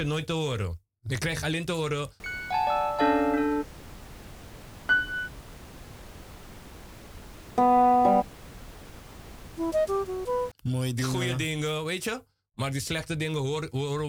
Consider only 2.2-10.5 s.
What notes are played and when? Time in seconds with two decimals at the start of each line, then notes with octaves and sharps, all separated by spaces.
2.24 F#6 C#7
2.51 F#5 G#5 A5
2.67 D5 E6
2.99 C#4 D4 A4 D5 F5 A5
3.34 D4 A4
4.89 F#6
7.58 B3
8.05 G3
9.57 E4
9.73 D#5
9.88 G4
10.07 F#4
10.26 B4